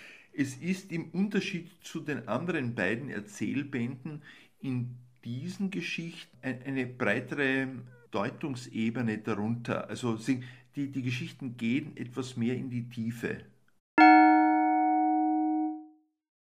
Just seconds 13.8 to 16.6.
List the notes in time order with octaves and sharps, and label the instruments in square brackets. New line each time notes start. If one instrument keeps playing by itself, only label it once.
[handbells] D#4 F#5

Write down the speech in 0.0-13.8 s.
es ist im Unterschied zu den anderen beiden Erzählbänden in diesen Geschichten eine breitere Deutungsebene darunter. Also die, die Geschichten gehen etwas mehr in die Tiefe.